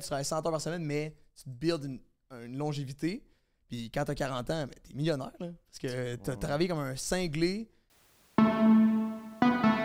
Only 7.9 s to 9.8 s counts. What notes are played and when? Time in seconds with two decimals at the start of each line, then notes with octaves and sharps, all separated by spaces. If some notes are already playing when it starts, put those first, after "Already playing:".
8.38 A3
9.42 B3
9.63 A3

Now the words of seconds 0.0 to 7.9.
tu travailles 100 heures par semaine, mais tu te builds une, une longévité. Puis quand t'as 40 ans, ben, t'es millionnaire, là. Parce que t'as travaillé comme un cinglé,